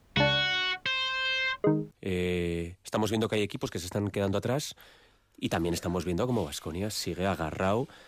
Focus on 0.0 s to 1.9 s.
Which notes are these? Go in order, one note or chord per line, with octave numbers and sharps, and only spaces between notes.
C#2 D4 F#4
C5
D#3 G#3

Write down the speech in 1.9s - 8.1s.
Eh, estamos viendo que hay equipos que se están quedando atrás y también estamos viendo cómo Vasconia sigue agarrado